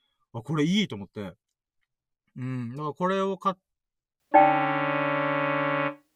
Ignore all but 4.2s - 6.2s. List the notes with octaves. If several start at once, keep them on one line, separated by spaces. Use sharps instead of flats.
D3 C#4 D#4 D5 G5